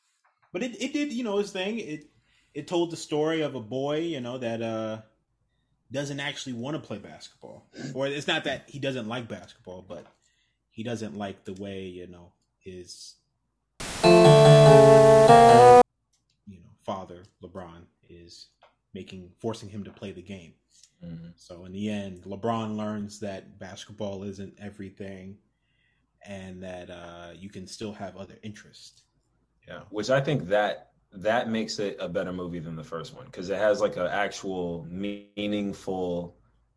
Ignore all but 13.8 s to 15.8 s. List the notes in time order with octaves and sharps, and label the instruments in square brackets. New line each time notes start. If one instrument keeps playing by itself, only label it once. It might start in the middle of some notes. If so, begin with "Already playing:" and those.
[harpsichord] F3 [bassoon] A3
[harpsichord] D3
D3
C#3
[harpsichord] C3 [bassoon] A#3
[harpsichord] B2
[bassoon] B3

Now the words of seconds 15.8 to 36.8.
you know father LeBron is making forcing him to play the game. Mhm. So in the end, LeBron learns that basketball isn't everything, and that uh, you can still have other interests. Yeah, which I think that that makes it a better movie than the first one because it has like an actual meaningful